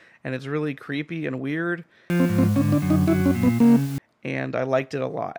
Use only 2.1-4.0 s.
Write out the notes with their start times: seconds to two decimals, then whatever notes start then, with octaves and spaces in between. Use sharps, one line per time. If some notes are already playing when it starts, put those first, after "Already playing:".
Already playing: F3
2.20 C4
2.29 G#2
2.38 C4
2.56 D3 C#4
2.72 D4
2.82 F#2
2.90 D#4
3.08 F#3 E4
3.26 C#4
3.35 A#2
3.43 B3
3.60 C#3 A#3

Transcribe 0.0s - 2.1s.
and it's really creepy and weird